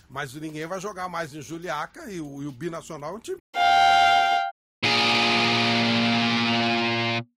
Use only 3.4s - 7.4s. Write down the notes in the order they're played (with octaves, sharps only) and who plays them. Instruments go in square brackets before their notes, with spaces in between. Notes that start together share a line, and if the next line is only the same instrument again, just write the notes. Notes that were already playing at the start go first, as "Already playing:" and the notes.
[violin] F5 G5
[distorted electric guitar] A#2 G#4